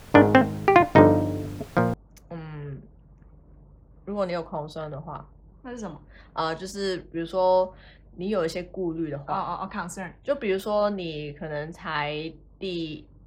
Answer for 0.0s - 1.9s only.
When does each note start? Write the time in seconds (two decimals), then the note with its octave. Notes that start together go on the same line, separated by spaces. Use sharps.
0.14 G#1 G#2 D#3 D4
0.35 C4
0.68 G4
0.76 F4
0.95 G1 G2 D3 F3 D#4
1.77 A#2 F3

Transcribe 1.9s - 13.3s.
嗯，如果你有 concern 的话，那是什么？呃，就是比如说。你有一些顾虑的话，哦哦哦，concern，就比如说你可能才第